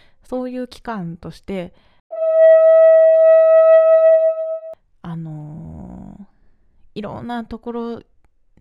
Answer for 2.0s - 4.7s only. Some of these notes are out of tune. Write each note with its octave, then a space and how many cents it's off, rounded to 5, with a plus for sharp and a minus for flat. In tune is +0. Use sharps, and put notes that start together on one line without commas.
E5 -35